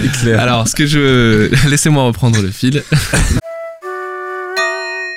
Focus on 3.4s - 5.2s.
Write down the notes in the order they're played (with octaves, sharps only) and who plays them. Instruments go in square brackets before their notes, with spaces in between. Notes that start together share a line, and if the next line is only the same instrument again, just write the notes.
[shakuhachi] E5
[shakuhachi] F#4 [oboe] D5
[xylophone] E5 D6 D#6 [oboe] A#5 [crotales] A#6 D#7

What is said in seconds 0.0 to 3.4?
clair. Alors, ce que je laissez-moi reprendre le fil.